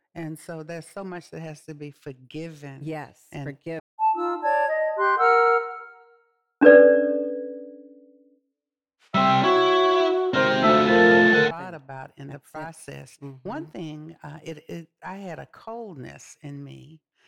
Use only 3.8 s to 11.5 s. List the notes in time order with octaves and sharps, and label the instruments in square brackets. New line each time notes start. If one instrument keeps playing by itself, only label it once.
[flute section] A5
D#4 F4 E6
C#5 D5 A5 G#6
D#5
G4 C6 F#6
A#4 F#5 E6 F6
[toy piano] C#4 D4 A4 B4 D5
[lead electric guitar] G3 C4 [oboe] E5 [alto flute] G5
[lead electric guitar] E4 [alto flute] F#4 [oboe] C#5
[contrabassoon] G#1 [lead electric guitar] C4 G4 [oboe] A#4 [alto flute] C5
[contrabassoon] D2 [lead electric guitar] A3 F4 [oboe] E5
[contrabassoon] F3 [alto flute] A#4 [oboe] A5
[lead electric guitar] A4 F#5 [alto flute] A#4